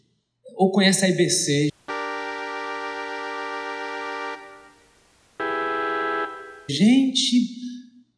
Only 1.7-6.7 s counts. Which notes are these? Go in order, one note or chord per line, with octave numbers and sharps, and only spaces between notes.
D4 G4 A#4
E4 G4 G#4 B4